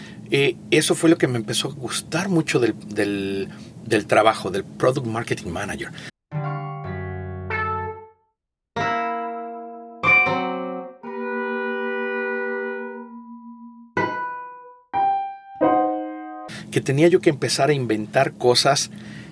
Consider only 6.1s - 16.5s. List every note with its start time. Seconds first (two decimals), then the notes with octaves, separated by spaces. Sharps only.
6.31 D3 G3
6.44 F5 C#6
6.84 F#2 B6
7.50 A4
8.76 A#3 E4
10.03 F#4 C5 D6 D7
10.26 F#3 C4
11.03 A#3 G4 A#4 B4 B5
13.97 B4
14.94 G5
15.61 D#4 C5 F#5